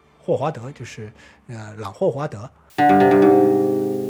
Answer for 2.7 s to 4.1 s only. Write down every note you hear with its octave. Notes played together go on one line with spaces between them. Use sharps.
D3
G2
C3
G2
G#2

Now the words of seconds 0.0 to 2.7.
霍华德，就是呃朗霍华德，